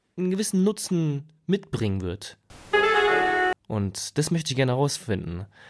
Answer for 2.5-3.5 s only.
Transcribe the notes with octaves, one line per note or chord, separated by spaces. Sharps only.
C3 D#3 G3 G#4
A4
F#4 G#4
F#2 D3 F#3 A3 E4 F#4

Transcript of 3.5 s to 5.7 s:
Und das möchte ich gerne herausfinden.